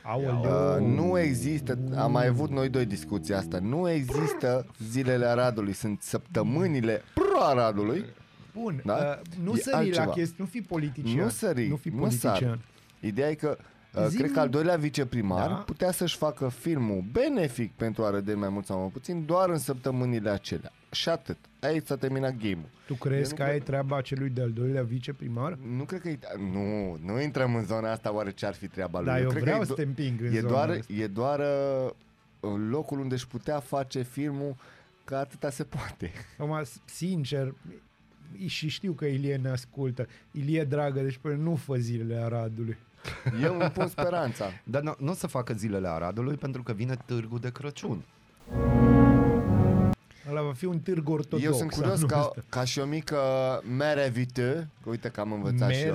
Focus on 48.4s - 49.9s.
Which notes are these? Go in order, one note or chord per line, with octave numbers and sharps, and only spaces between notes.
F#1 C2 B2 A#3 C#4
F#1 C#2 G#2 F#3